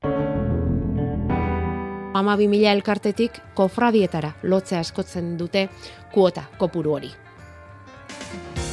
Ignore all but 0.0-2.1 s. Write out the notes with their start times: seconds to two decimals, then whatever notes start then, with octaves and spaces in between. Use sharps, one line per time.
0.03 D3 A3 C#4
0.20 D3
0.35 E1
0.51 E2
0.67 E1
0.82 E1
0.98 D3
1.14 E1
1.29 E2 G3 B3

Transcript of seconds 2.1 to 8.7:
ama mila elkartetik kofradietara lotzea askotzen dute kuota kopuru hori.